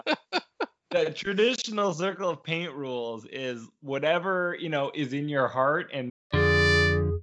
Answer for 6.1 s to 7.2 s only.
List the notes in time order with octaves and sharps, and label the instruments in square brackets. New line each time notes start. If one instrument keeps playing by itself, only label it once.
[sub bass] F2 [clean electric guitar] D3 F3 [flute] G#4 [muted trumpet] D5